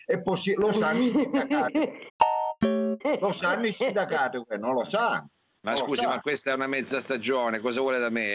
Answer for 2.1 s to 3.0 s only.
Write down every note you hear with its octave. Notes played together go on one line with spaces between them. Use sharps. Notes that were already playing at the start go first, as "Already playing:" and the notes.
D#5 F#5 A5 A#5
A3 G4 C#5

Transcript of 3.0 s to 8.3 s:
lo sanno i sindacati, non lo sanno. Ma scusi, ma questa è una mezza stagione, cosa vuole da me?